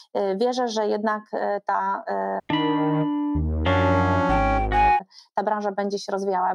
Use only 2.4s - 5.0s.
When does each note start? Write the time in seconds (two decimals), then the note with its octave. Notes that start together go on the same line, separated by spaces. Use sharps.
2.50 D#3 D4 B5
3.35 D#2
3.66 F#2 F3 F#3 C#4 D4
4.29 G#1 G5
4.72 F#4 G#5